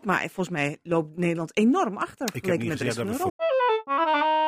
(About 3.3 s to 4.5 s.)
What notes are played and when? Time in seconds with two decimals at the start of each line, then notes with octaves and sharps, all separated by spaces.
3.40 E5
3.50 C5
3.60 B4
3.69 A4
3.88 C#4
3.98 E4
4.05 D#4
4.14 D4
4.22 D#4